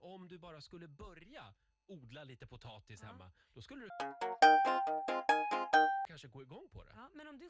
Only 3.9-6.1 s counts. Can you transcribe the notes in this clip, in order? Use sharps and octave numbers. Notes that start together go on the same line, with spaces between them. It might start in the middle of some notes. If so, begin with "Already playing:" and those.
Already playing: F5
C#3
F#3 A#3
D#3 G5
G#3 C4 F4
D#3
G#3 C4 F4
D#3 G#5
G#3 C4 F4
D#3 G5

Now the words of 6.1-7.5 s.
kanske gå igång på det. Ja, men om du